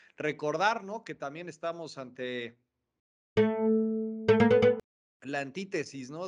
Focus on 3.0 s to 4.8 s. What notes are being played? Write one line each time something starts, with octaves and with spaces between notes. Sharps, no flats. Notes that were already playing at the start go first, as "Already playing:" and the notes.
A3
A3
A#3
B3
B3